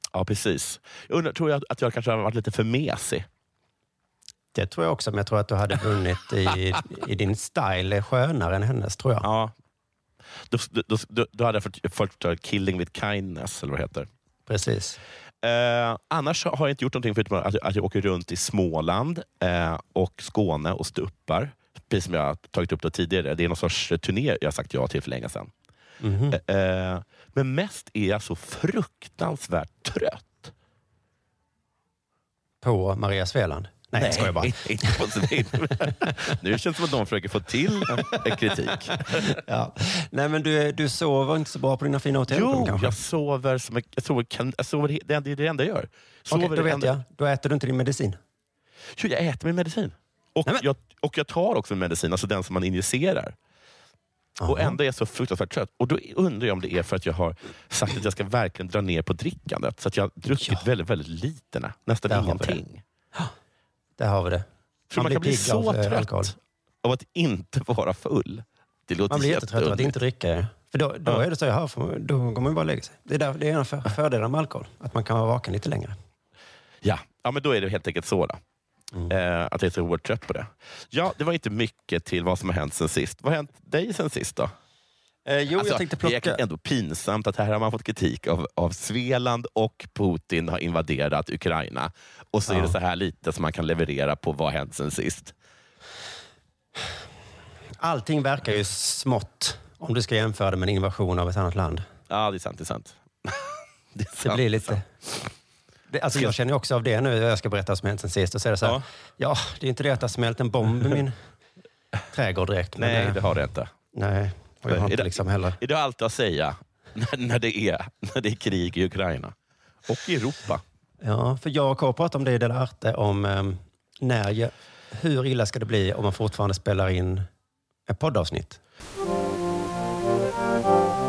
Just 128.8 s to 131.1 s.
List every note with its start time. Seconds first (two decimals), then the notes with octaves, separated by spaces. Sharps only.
128.97 G4
129.03 G2 F3 G3 F4
129.35 G2 F3
129.67 A#2 F3
129.98 A#2 G3
130.22 C5
130.29 A#2 G3 A#3 A#4
130.60 G2 F3 G3 G4
130.92 C3 G3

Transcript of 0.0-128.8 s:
Ja, precis. Jag undrar, tror jag att jag kanske har varit lite för mesig? Det tror jag också, men jag tror att du hade vunnit i, i din style skönare än hennes, tror jag. Ja. Då, då, då, då hade jag fått, fått uh, killing with kindness, eller vad det heter. Precis. Eh, annars har jag inte gjort någonting förutom att, att jag åker runt i Småland eh, och Skåne och stuppar. Precis som jag har tagit upp det tidigare. Det är någon sorts turné jag sagt ja till för länge sedan. Mhm. Eh, men mest är jag så fruktansvärt trött. På Maria Sveland? Nej, jag skojar bara. inte på sin Nu känns det som att de försöker få till en kritik. Ja. Nej, men du, du sover inte så bra på dina fina hotellrum Jo, kanske? jag sover som jag, jag sover, kan, jag sover, det, är det enda jag gör. Sover då vet enda- jag. Då äter du inte din medicin. Jo, jag äter min medicin. Och, jag, och jag tar också en medicin, alltså den som man injicerar. Och ändå är jag så fruktansvärt trött. Och då undrar jag om det är för att jag har sagt att jag ska verkligen dra ner på drickandet. Så att jag har druckit väldigt, väldigt lite. nä- Nästan Där ingenting. Där har vi det. För man, blir kan bli så eh, trött alkohol. av att inte vara full. Det låter Man blir jättetrött av att inte dricka. För då, då Ja. är det så, jaha, då går man ju bara lägger sig. Det är, där, det är en av för- fördelarna med alkohol. Att man kan vara vaken lite längre. Ja, ja men då är det helt enkelt så. Då. Mm. Eh, att jag är så oerhört trött på det. Ja, det var inte mycket till vad som har hänt sen sist. Vad har hänt dig sen sist då? Eh, jo, Alltså, jag tänkte Det plocka... är ändå pinsamt att här har man fått kritik av, av Sveland och Putin har invaderat Ukraina. Och så är Ja. det så här lite som man kan leverera på vad hänt sen sist. Allting verkar ju smått om du ska jämföra det med en invasion av ett annat land. Ja, det är sant. Det är sant. det, är Det sant, blir det är lite... Det, alltså jag känner också av det nu, jag ska berätta vad som hänt sen sist. Och så är det så här, Ja. ja. det är inte det att det har smält en bomb i min trädgård direkt. Nej, det har det inte. Nej, och jag har inte liksom heller... Är det allt att säga när, när, det är, när det är krig i Ukraina? Och i Europa. Ja, för jag och K pratade om det i Dela Arte, om um, när hur illa ska det bli om man fortfarande spelar in ett poddavsnitt?